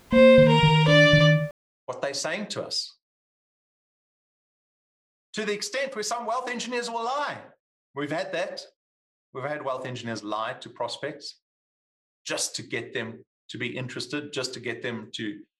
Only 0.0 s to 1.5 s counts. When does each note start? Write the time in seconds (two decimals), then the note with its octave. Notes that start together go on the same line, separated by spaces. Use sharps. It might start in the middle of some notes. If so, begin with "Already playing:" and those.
0.12 A#3 C5
0.38 D#3
0.50 A#4
0.63 D#3
0.88 D4 D5
1.13 D#3